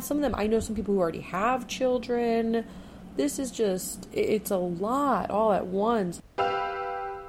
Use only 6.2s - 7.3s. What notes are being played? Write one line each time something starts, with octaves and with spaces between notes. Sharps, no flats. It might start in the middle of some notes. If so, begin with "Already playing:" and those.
G4 B4 F5 E6 F7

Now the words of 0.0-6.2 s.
Some of them, I know some people who already have children. This is just, it's a lot all at once.